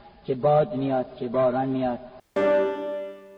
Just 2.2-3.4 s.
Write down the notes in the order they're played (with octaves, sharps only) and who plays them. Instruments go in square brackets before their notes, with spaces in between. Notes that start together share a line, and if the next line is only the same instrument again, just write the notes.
[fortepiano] G3 D4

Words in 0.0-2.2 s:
که باد میاد که باران میاد.